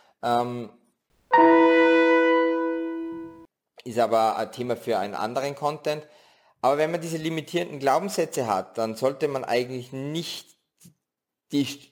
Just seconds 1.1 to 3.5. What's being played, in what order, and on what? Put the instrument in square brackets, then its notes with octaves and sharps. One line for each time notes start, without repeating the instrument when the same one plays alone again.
[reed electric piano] E4 A#5 [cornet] B4